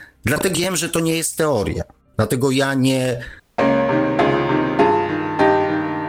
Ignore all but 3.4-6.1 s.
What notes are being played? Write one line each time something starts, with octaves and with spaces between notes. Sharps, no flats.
C#2 A#3 C#4
C3 D#3
C#2 F4 G#4
C3 D#3
G2 F4 G#4
D#3
G2 D#4 G4
D#3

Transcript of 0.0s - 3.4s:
dlatego wiem, że to nie jest teoria. Dlatego ja nie,